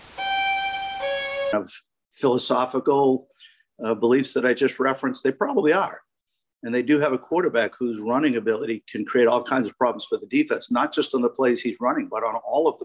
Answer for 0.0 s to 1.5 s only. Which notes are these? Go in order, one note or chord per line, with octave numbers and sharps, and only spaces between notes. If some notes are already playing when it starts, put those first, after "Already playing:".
G5
C#5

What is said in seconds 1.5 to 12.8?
of philosophical uh, beliefs that I just referenced? They probably are. And they do have a quarterback whose running ability can create all kinds of problems for the defense, not just on the plays he's running, but on all of the